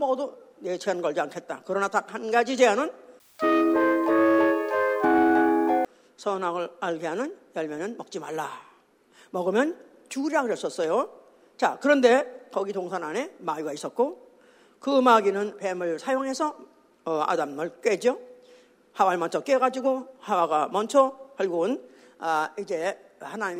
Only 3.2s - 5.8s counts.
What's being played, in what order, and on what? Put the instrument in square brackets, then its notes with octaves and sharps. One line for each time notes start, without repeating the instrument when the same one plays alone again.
[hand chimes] C4 E4 G#4 [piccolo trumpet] D#5
[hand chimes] E4 A4 D#5 A5 [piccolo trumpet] C5
[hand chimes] E4 A4 D#5 A5 [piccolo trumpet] C#5
[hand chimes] G#4 D#5 A5
[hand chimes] G#4 D#5 A5 [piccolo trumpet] C5
[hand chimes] C4 E4 G#4 D#5 G#5 [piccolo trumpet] F#5
[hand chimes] C4 E4 G#4 D#5 G#5
C5 F#5 A5